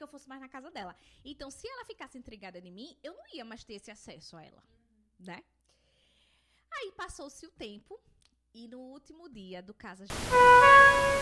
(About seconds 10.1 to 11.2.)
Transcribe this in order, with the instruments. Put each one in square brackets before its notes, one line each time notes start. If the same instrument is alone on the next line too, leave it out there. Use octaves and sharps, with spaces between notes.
[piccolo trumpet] B4
C#5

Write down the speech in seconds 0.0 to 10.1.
eu fosse mais na casa dela. Então, se ela ficasse intrigada em mim, eu não ia mais ter esse acesso a ela, né? Aí passou-se o tempo e no último dia do Casas